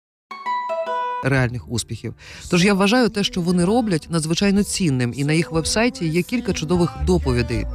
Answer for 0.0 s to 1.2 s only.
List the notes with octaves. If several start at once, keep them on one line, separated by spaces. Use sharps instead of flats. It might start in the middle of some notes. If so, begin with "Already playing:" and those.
C#6
B5
E5
B4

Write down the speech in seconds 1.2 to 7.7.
реальних успіхів. Тож я вважаю те, що вони роблять, надзвичайно цінним, і на їх вебсайті є кілька чудових доповідей.